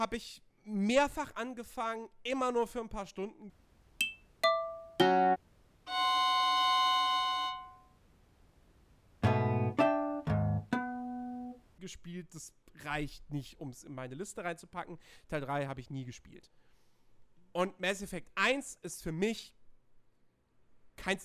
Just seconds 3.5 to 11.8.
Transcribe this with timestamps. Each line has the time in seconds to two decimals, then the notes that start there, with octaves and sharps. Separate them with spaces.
4.01 E7 G7
4.44 E5 D6
5.00 F#3 C#4 F#4 G7
5.89 F#5 C6
9.23 G#2 B2 A3 B3
9.79 D4 D5 E5 G5
10.27 D#2 G#2
10.73 B3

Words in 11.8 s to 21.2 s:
gespielt. Das reicht nicht, um es in meine Liste reinzupacken. Teil 3 habe ich nie gespielt. Und Mass Effect 1 ist für mich keins